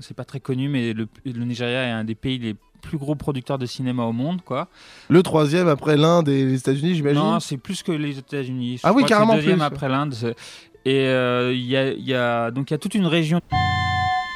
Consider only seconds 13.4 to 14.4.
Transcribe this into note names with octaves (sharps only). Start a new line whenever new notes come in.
F#2 A#2 D3 F#5 C6 A6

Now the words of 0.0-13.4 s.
C'est pas très connu, mais le, le Nigeria est un des pays les plus gros producteurs de cinéma au monde, quoi. le troisième après l'Inde et les États-Unis, j'imagine? Non, c'est plus que les États-Unis. Je Ah oui, carrément le deuxième plus. après l'Inde. Et euh, il y, a, il y a donc il y a toute une région